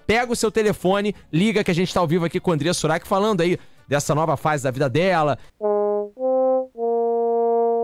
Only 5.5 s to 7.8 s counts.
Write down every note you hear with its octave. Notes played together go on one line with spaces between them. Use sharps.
G#3
C4
A#3